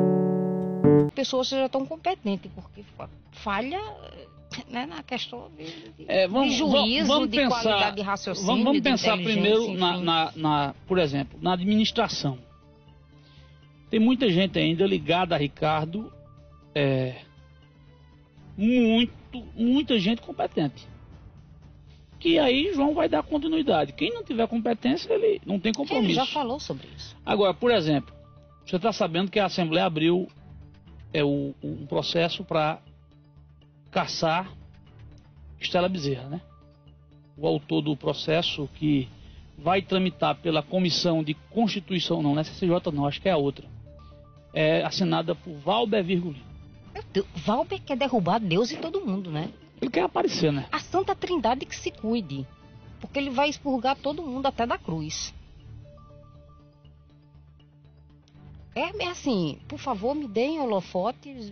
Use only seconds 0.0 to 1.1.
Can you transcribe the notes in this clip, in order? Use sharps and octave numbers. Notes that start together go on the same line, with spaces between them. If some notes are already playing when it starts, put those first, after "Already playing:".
Already playing: D3 F#3
D3